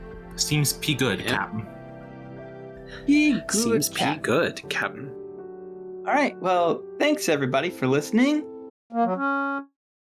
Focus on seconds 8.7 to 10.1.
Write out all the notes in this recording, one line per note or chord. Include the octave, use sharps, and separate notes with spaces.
A#3
F#3
C#4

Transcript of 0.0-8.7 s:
Seems p good, Yeah. Captain. Ye good Seems pretty cat. good, Captain. All right. Well, thanks everybody for listening.